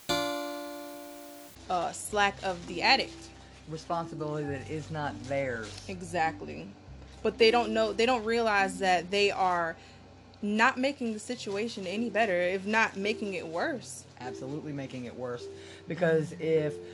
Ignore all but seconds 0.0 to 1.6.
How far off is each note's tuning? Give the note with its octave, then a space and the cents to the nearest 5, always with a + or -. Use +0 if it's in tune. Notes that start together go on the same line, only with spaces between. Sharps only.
D4 -20 F4 -5 D6 -5